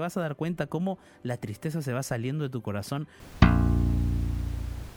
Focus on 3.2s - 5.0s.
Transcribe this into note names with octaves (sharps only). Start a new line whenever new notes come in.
A#1 F2